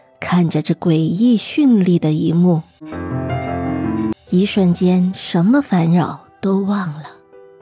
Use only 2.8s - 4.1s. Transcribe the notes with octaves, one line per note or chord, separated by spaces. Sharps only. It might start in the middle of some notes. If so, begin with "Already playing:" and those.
Already playing: D#3
F2
C3
C3 F5
F2
D#3
A2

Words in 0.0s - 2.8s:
看着这诡异绚丽的一幕，